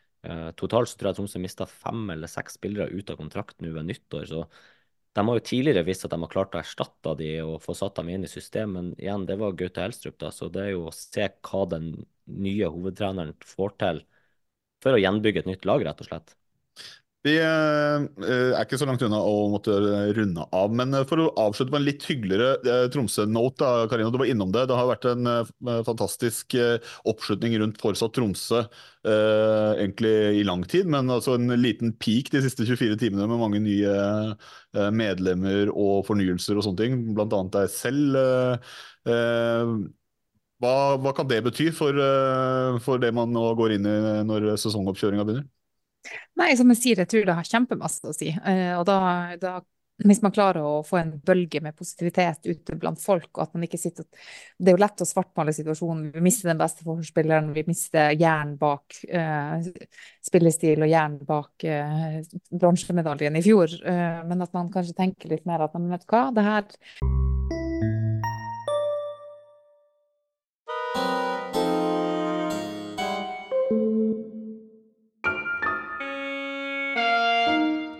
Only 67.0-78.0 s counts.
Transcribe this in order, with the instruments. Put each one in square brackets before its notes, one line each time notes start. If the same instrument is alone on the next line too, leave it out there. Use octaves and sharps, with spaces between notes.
[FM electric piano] C2
E4
A2
A#5
D5
[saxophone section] A#4 B4 D#5
[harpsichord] F#3 C4
[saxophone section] F3 D#4 [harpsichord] C4 A4
[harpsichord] G#2 F5
[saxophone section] G3 G#3 F#5 [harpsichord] E4
[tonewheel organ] C5
A3
[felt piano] F6 D7
D#6 A6
[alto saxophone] C#4
[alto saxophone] A#3 [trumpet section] F5
[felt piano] D#4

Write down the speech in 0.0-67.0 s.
Eh, totalt så tror jeg Tromsø mista fem eller seks spillere ut av kontrakt nå ved nyttår. så de har jo tidligere visst at de har klart å erstatte de og få satt dem inn i systemet, men igjen, det var Gaute Helstrup, da, så det er jo å se hva den nye hovedtreneren får til for å gjenbygge et nytt lag, rett og slett. Vi eh, er ikke så langt unna å måtte runde av, men eh, for å avslutte på en litt hyggeligere eh, Tromsø-note, Karina, du var innom det. Det har vært en fantastisk oppslutning rundt Fortsatt Tromsø egentlig i lang tid, men altså en liten peak de siste 24 timene med mange nye medlemmer og fornyelser og sånne ting, blant annet deg selv. hva, hva kan det bety for, for det man nå går inn i når sesongoppkjøringa begynner? Nei, som jeg sier, jeg tror det har kjempemasse å si. Eh, og da, da, hvis man klarer å få en bølge med positivitet ute blant folk, og at man ikke sitter Det er jo lett å svartmale situasjonen. Vi mister den beste forspilleren, vi mister jern bak eh, spillestil og jern bak eh, bronsemedaljen i fjor. Eh, men at man kanskje tenker litt mer at men vet du hva, det her